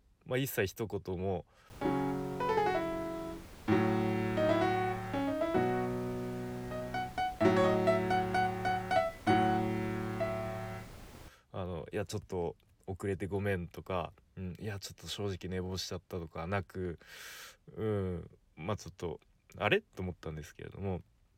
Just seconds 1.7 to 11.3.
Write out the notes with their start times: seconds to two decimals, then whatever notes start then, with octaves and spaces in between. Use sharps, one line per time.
1.81 C#3 F#3 C#4
2.40 B4
2.49 A4
2.57 G#4
2.66 F#4
2.74 E4
3.68 A2 F#3
4.37 D#4
4.49 E4
4.61 F#4
5.13 C#4
5.27 D#4
5.41 E4
5.54 B2 F#3 F#4
6.71 D#5
6.94 F#5
7.18 F#5
7.41 A2 F#3 E5
7.56 C#5
7.64 D#5
7.87 E5
8.10 F#5
8.34 F#5
8.65 F#5
8.91 F#5
8.96 E5
9.27 A2 F#3 F#5
10.20 E5